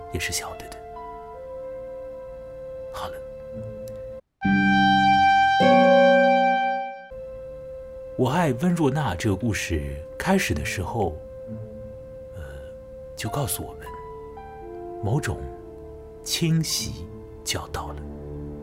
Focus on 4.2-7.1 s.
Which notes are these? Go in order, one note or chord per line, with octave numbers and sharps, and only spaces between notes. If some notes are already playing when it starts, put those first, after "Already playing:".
F1 G3 D4 G5
F#3 B3 C5 C#5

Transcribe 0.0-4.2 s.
也是晓得的。好了，